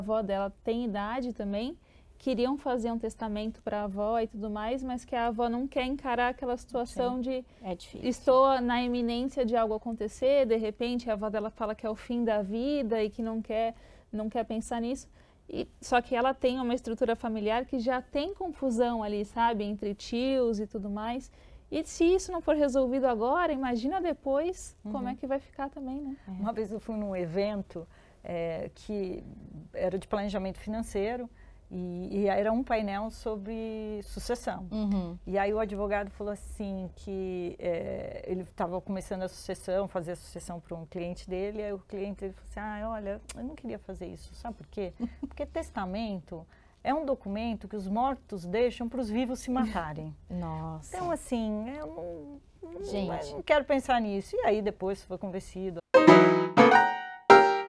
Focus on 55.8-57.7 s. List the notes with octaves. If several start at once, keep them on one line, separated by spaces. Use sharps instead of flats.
D#4 C5
E3 F#3 D#4 E4
C#3 A#3 B3 A4
F#5 G5 A#5
G4 A#4 F5 E6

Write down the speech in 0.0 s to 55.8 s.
avó dela tem idade também queriam fazer um testamento para a avó e tudo mais, mas que a avó não quer encarar aquela situação Sim. de é estou na iminência de algo acontecer, de repente a avó dela fala que é o fim da vida e que não quer não quer pensar nisso. E, só que ela tem uma estrutura familiar que já tem confusão ali, sabe, entre tios e tudo mais. E se isso não for resolvido agora, imagina depois uhum. como é que vai ficar também, né? Uma vez eu fui num evento é, que era de planejamento financeiro e, e, era um painel sobre sucessão. Uhum. E aí o advogado falou assim que é, ele estava começando a sucessão, fazer a sucessão para um cliente dele, e aí o cliente ele falou assim, ah, olha, eu não queria fazer isso, sabe por quê? Porque testamento é um documento que os mortos deixam para os vivos se matarem. Nossa. Então, assim, eu não, Gente. não quero pensar nisso. E aí depois foi convencido